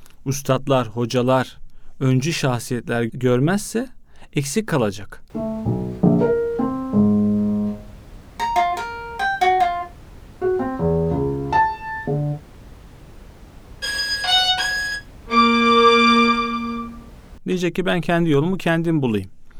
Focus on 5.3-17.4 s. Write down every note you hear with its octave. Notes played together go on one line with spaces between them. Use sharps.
A3
B1
A#1
A#4
C4
G#2
A#5
F4
A#4
G5
F#4
F4
F#4
C4
E2
C#2
A5
D3
G#6
F#5
G#6
A#3 D6